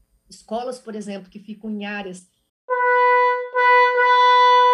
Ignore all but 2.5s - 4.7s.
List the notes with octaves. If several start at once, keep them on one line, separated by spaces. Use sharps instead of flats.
B4
B4
B4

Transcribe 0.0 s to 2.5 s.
Escolas, por exemplo, que ficam em áreas